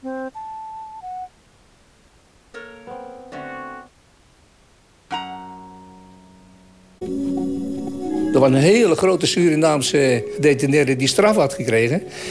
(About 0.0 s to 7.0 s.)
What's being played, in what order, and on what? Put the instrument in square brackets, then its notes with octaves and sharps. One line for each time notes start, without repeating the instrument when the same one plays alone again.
[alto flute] C4
A5
F#5
[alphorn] A#3 [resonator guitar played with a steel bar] A4 A#4 C#5
[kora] B3 C4
[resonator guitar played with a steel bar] D3 A3 C#4 [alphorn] C4 [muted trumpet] F#4 [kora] D5 E5 F#5
[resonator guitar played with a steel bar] F#2 F#5 A#5